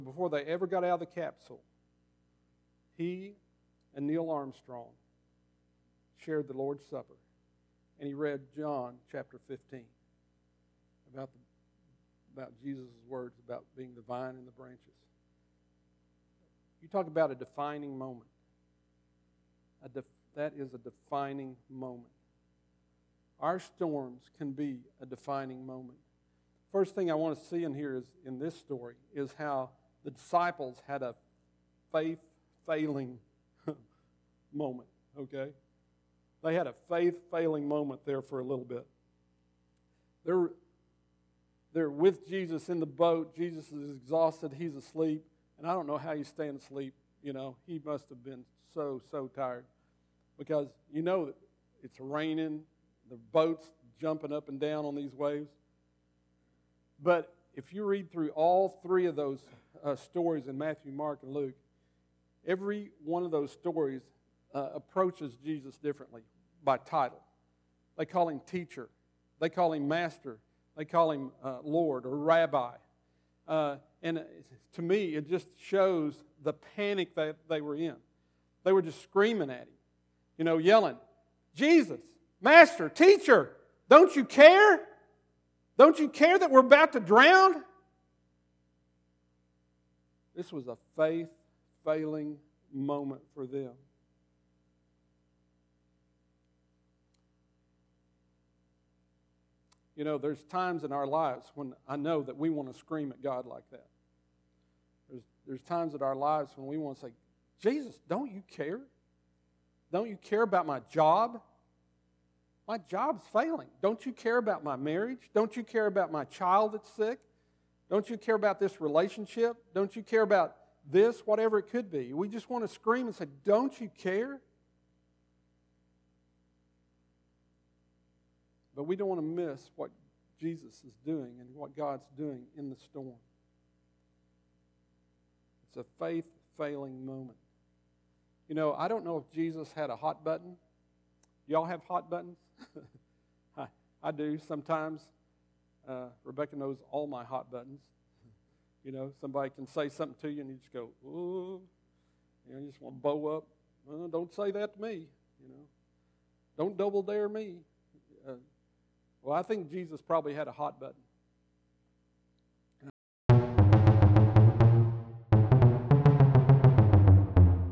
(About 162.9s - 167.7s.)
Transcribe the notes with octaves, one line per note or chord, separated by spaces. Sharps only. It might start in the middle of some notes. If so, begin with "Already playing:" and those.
B2
G#2
A2
A2
G#2
A2
A2
A#2
A#2
A2
C3
B2
D3
D3
C#3
C3
C#3
C3
A2
G#2
G2
F#2
F2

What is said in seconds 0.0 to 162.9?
before they ever got out of the capsule, he and Neil Armstrong shared the Lord's Supper. And he read John chapter 15 about, the, about Jesus' words about being the vine and the branches. You talk about a defining moment. A def- that is a defining moment. Our storms can be a defining moment. First thing I want to see in here is in this story is how the disciples had a faith failing moment, okay? They had a faith failing moment there for a little bit. They're, they're with Jesus in the boat. Jesus is exhausted. He's asleep. And I don't know how he's staying asleep. You know, he must have been so, so tired. Because you know that it's raining, the boat's jumping up and down on these waves. But if you read through all three of those uh, stories in Matthew, Mark, and Luke, every one of those stories uh, approaches Jesus differently by title. They call him teacher, they call him master, they call him uh, Lord or rabbi. Uh, and to me, it just shows the panic that they were in. They were just screaming at him, you know, yelling, Jesus, Master, teacher, don't you care? Don't you care that we're about to drown? This was a faith failing moment for them. You know, there's times in our lives when I know that we want to scream at God like that. There's, there's times in our lives when we want to say, Jesus, don't you care? Don't you care about my job? My job's failing. Don't you care about my marriage? Don't you care about my child that's sick? Don't you care about this relationship? Don't you care about this, whatever it could be? We just want to scream and say, Don't you care? But we don't want to miss what Jesus is doing and what God's doing in the storm. It's a faith failing moment. You know, I don't know if Jesus had a hot button. Y'all have hot buttons? I, I do sometimes. Uh, Rebecca knows all my hot buttons. You know, somebody can say something to you and you just go, ooh. You know, you just want to bow up. Well, don't say that to me. You know, don't double dare me. Uh, well, I think Jesus probably had a hot button. And